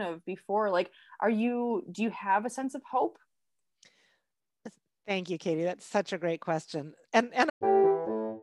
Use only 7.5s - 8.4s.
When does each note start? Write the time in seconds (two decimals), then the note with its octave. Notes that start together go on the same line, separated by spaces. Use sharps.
7.63 A2 G4
7.84 E3
8.06 A2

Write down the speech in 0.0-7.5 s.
have before? Like are you do you have a sense of hope Thank you, Katie. That's such a great question. And and